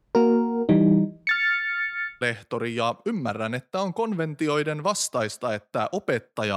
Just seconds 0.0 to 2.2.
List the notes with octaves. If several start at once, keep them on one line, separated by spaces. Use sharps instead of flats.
A#3 F#4 A#4
E3 G3 D#4
F6 A6 C#7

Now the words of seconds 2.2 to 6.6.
lehtori ja ymmärrän, että on konventioiden vastaista, että opettaja